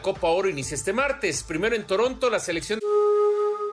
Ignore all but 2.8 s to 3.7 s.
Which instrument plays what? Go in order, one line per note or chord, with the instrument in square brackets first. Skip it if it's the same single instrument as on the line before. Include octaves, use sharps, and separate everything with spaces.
[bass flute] G#4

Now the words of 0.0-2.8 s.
Copa Oro inicia este martes. Primero en Toronto, la selección